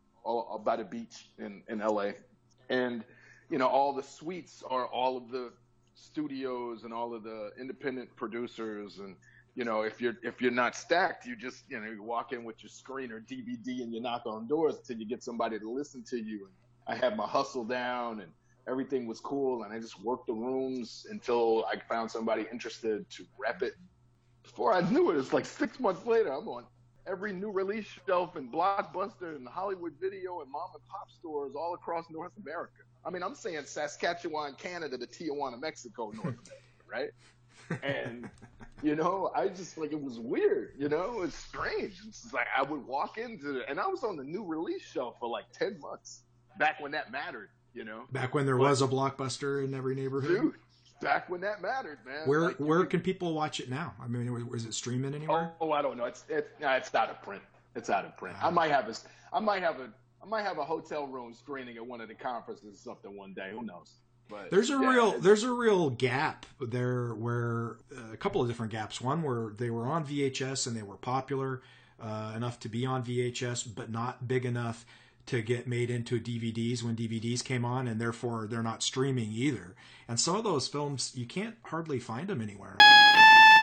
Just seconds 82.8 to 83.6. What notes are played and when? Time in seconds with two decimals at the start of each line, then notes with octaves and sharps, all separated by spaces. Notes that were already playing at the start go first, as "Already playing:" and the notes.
Already playing: G#5
83.16 A5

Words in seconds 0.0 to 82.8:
all, by the beach in in LA, and you know all the suites are all of the studios and all of the independent producers. And you know if you're if you're not stacked you just you know you walk in with your screen or dvd and you knock on doors until you get somebody to listen to you. And i had my hustle down and everything was cool, and I just worked the rooms until I found somebody interested to rep it. Before I knew it, it's like six months later, I'm on every new release shelf in Blockbuster and Hollywood Video and mom and pop stores all across North America. I mean, I'm saying Saskatchewan, Canada to Tijuana, Mexico, North America, right? and you know, I just like it was weird. You know, it's strange. It's like I would walk into it, and I was on the new release shelf for like ten months back when that mattered you know. Back when there but, was a blockbuster in every neighborhood. Dude, back when that mattered, man. Where like, where can people watch it now? I mean, was it streaming anywhere? Oh, oh I don't know. It's it, no, it's out of print. It's out of print. I might have a I might have a I might have a hotel room screening at one of the conferences or something one day. Who knows? But, there's a yeah, real there's a real gap there where uh, a couple of different gaps. One where they were on VHS and they were popular uh, enough to be on VHS, but not big enough to get made into DVDs when DVDs came on, and therefore they're not streaming either. And some of those films you can't hardly find them anywhere.